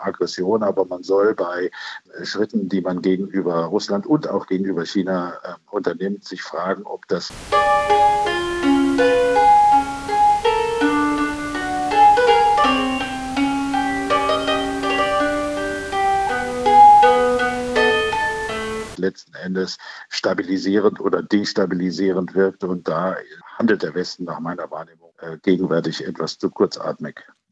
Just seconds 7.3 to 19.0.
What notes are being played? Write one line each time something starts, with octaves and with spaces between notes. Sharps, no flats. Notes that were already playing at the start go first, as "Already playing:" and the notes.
G#4 D5
G#4
F4
C#4
F4 B4
G#4
C#4
G#4
A4 A#4
D4
D4
F#4
G#4 A4
B4
G#4 A#4
D5
C4 C#5
C4
C#4
G4
C#4 D5
D#5
G4 D#5
G4 D5
C#5
D5
D4
G4
G4
B3
G#4
B3
B3
A4 D#5
A4
A3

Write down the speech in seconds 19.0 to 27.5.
letzten Endes stabilisierend oder destabilisierend wirkt. Und da handelt der Westen nach meiner Wahrnehmung äh, gegenwärtig etwas zu kurzatmig.